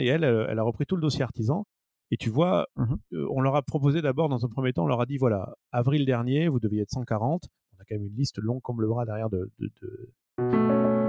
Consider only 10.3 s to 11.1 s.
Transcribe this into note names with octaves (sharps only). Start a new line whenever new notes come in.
B2
A3
C#4
C#4